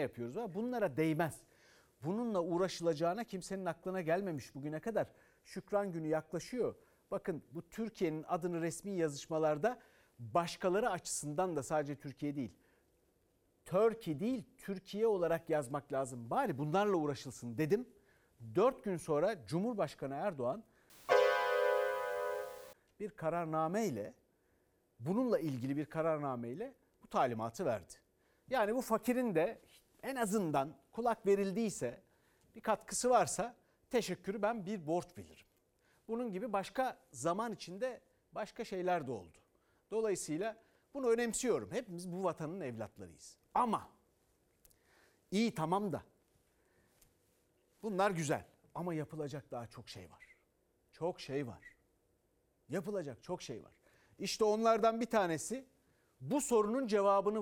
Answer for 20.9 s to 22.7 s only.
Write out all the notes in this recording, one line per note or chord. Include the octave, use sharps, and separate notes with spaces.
G#4 B4 C5 D5 F5 C#6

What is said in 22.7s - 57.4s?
bir kararname ile bununla ilgili bir kararname ile bu talimatı verdi. Yani bu fakirin de en azından kulak verildiyse bir katkısı varsa teşekkürü ben bir borç bilirim. Bunun gibi başka zaman içinde başka şeyler de oldu. Dolayısıyla bunu önemsiyorum. Hepimiz bu vatanın evlatlarıyız. Ama iyi tamam da bunlar güzel ama yapılacak daha çok şey var. Çok şey var. Yapılacak çok şey var. İşte onlardan bir tanesi bu sorunun cevabını